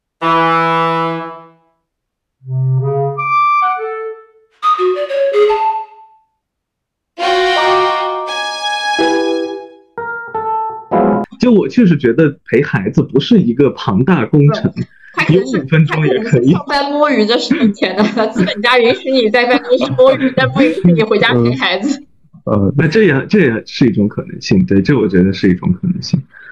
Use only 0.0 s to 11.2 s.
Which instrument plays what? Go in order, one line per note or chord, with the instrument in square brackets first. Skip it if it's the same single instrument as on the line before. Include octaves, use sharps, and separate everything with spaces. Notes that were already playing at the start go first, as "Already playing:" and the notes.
[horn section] E3
[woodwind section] C3
C#3
D6
F#5
A4
[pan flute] D#6
F#4
D5
C#5
G#4
A5
[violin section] F4 F#4 G5
[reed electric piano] D#5 A#5 D6
[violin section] G#5
[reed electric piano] E4 G4 B4
[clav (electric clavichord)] A#4
A4
F3 F#3 G#3 B3 E4 F4